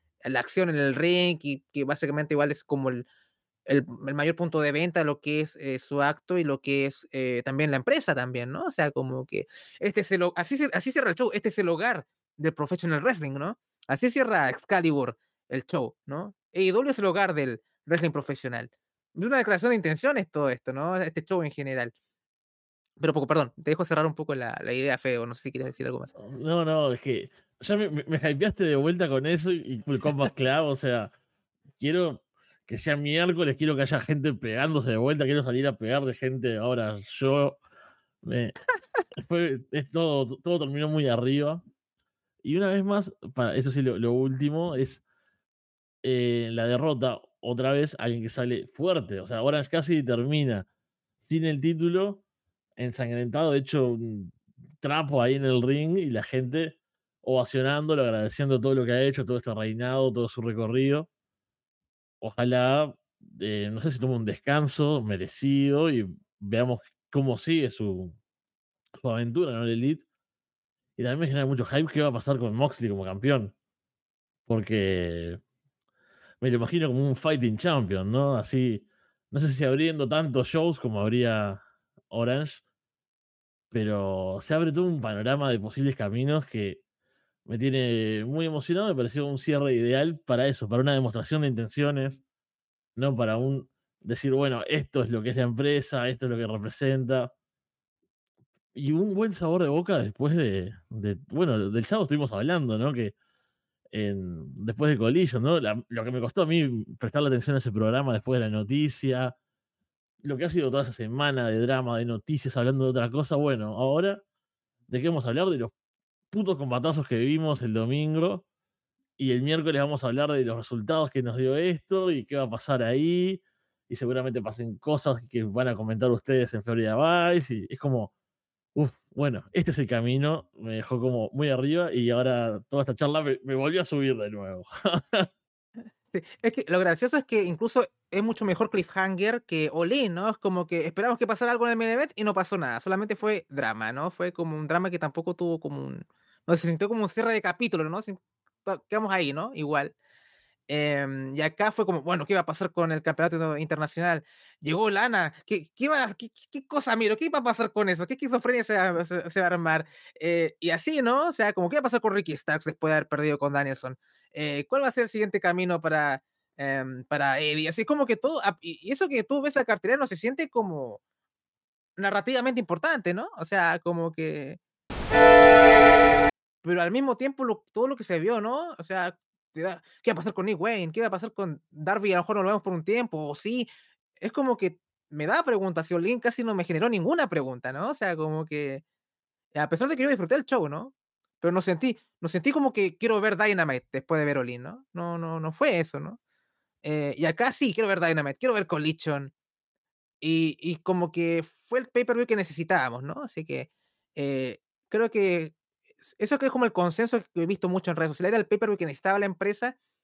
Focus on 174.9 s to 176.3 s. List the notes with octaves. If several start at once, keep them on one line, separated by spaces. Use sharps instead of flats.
D4 A4 B4 E5 F5 G5